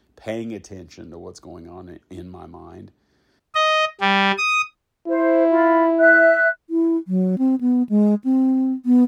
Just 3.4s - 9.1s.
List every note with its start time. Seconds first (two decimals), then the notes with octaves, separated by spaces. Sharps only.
3.55 D#5
4.01 G3
4.38 D#6
5.08 E4 C5
5.51 F4 B5
5.99 E5 F#6
6.70 E4
7.08 F#3
7.38 C4
7.61 B3
7.89 G#3
8.24 C4
8.86 B3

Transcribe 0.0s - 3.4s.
paying attention to what's going on in my mind